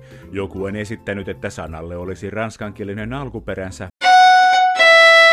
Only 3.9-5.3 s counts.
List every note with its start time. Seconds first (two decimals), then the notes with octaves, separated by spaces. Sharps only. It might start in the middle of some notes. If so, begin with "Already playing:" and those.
4.02 F#5
4.77 E5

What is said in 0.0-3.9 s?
Joku on esittänyt, että sanalle olisi ranskankielinen alkuperänsä,